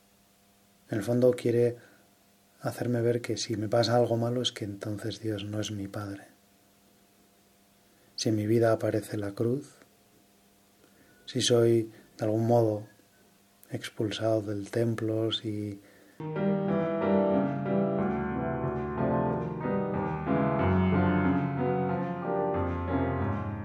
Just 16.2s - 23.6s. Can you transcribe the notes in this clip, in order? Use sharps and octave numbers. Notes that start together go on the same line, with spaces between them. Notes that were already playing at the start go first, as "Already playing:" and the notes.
Already playing: D#3
G3 A#3
E3
G3 A#3 D4
C#3
E3 G3
D2
C3 E3
D2
C3 F3 A3 D4
D#3
G3 B3 D#4
D#2
C#3 E3 G#3
F#2
D3 F3
C#3
F#3 B3
F3
A#3 D4 G4
F2
C3 F3 A#3 C#4
G#2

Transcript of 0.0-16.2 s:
En el fondo quiere hacerme ver que si me pasa algo malo es que entonces Dios no es mi Padre. Si en mi vida aparece la cruz, si soy de algún modo expulsado del templo, si